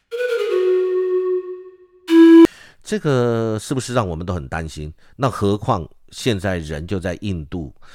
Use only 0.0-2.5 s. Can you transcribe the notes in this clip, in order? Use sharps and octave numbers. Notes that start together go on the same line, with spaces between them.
A#4
B4
A#4
G#4
F#4
E4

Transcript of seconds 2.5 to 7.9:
这个是不是让我们都很担心？那何况现在人就在印度，